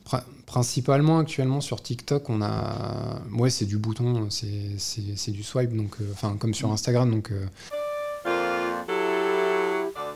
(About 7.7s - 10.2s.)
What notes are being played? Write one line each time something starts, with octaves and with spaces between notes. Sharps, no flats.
D5
F2 A#3 F4 C5 D5
F#3 E4 G4 A4
D2 D3 D5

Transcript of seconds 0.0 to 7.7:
Principalement actuellement sur TikTok, on a, ouais, c'est du bouton, c'est c'est- c'est du swipe, donc, euh, enfin comme sur Instagram, donc euh,